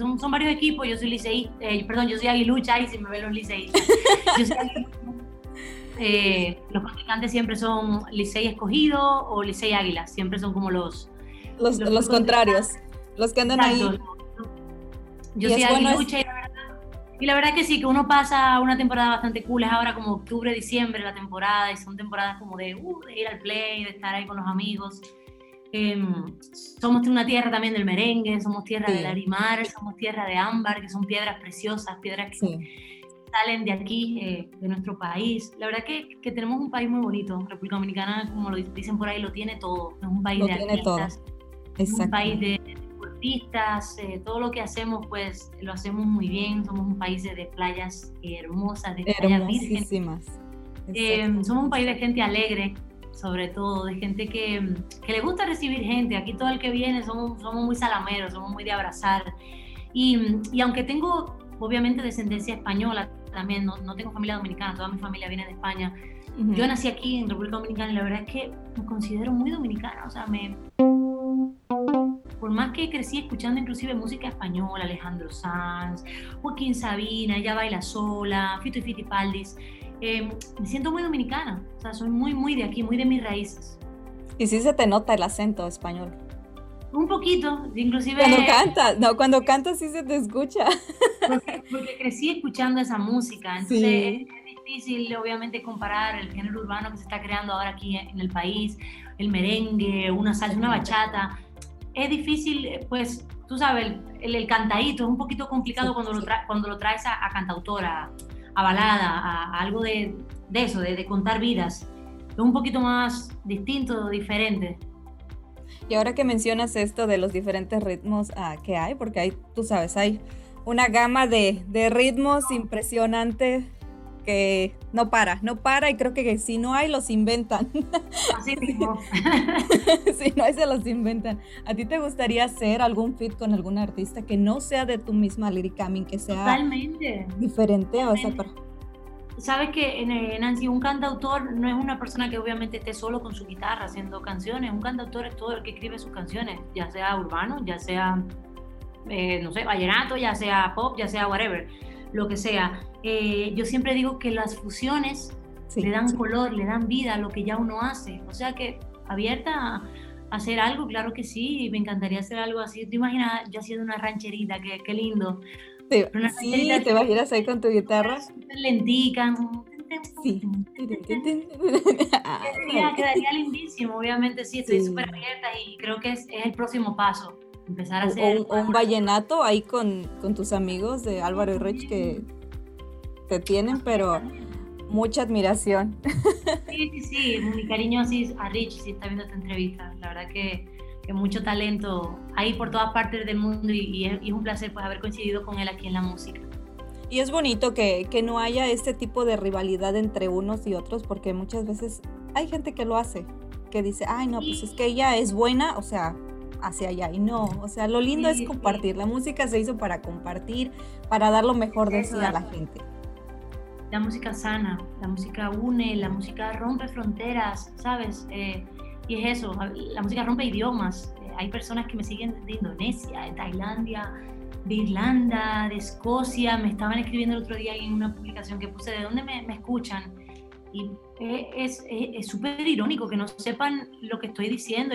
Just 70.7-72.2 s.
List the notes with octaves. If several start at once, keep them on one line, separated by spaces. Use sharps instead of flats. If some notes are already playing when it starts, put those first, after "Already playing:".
C4
B3
D4
C4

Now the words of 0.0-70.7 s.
son, son varios equipos. Yo soy Licey, eh, perdón, yo soy Aguilucha y si me ven los Licey. yo soy eh, los practicantes siempre son Licey escogido o Licey Águilas, siempre son como los... Los, los, los contrarios, los que andan Exacto. ahí. Yo soy Aguilucha y la verdad y la verdad que sí, que uno pasa una temporada bastante cool, es ahora como octubre, diciembre la temporada, y son temporadas como de, uh, de ir al play, de estar ahí con los amigos. Eh, somos una tierra también del merengue, somos tierra sí. del arimar, somos tierra de ámbar, que son piedras preciosas, piedras que sí. salen de aquí, eh, de nuestro país. La verdad que, que, tenemos un país muy bonito. República Dominicana, como lo dicen por ahí, lo tiene todo. Es un país lo de artistas, es un país de deportistas, eh, todo lo que hacemos, pues lo hacemos muy bien. Somos un país de, playas hermosas, de playas vírgenes. Eh, somos un país de gente alegre, sobre todo, de gente que, que, le gusta recibir gente. Aquí todo el que viene somos, somos muy salameros, somos muy de abrazar. Y, y aunque tengo, obviamente, descendencia española, también no, no, tengo familia dominicana, toda mi familia viene de España. Uh -huh. Yo nací aquí en República Dominicana y la verdad es que me considero muy dominicana, o sea, me,